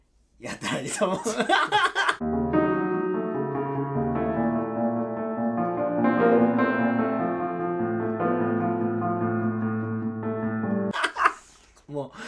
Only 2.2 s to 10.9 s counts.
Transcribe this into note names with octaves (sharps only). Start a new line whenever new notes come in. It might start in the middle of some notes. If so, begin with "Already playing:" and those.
Already playing: D#2
C#3
F#3 D#4
F#3
F#3
A3
C#3
C#3
C#3
D#2
A3 E4
A#2
A3
A#2
A3
A3
A#2
F3
F3 D4
A#2
C4
F3 A#3
B3
A#2
A3 C4
A#2
A3
F3
F3
F3
A2
A3
F3 B3
A2
F3
A2
F3
A2
A2
A2
A2
A2
A3
A2
G2